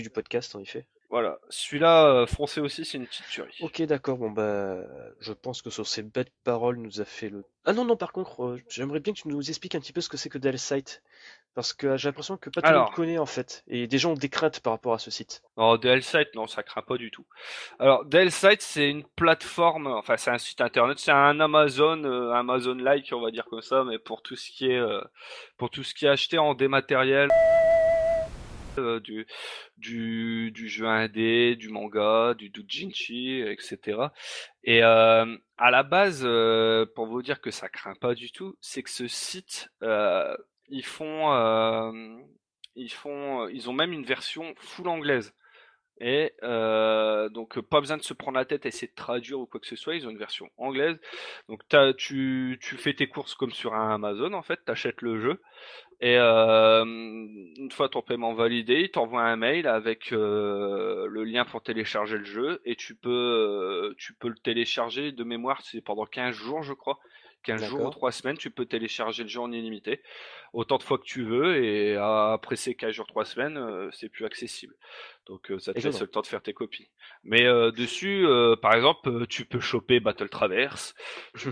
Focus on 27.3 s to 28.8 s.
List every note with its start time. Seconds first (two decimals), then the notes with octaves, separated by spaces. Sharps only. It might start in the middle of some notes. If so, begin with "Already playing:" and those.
Already playing: E5